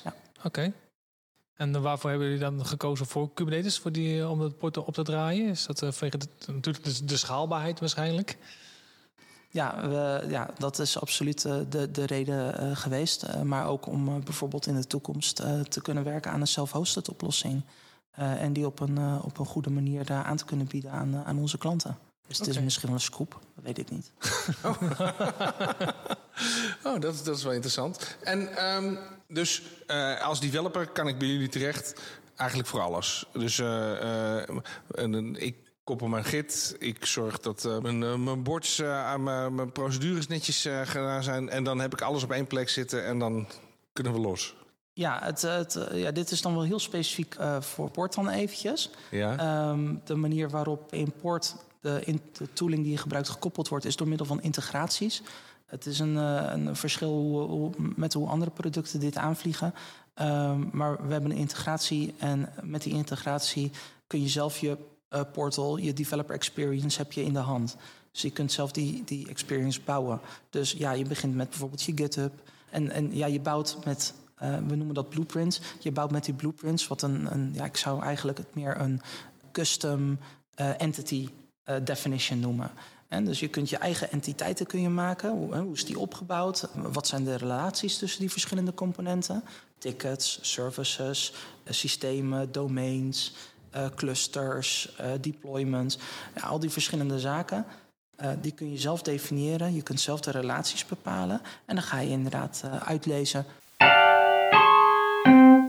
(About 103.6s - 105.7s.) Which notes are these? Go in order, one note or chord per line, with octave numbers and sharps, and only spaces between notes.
G4 D5 F5 F#5 A5
G#4 A5 C6 C#6
C4 G5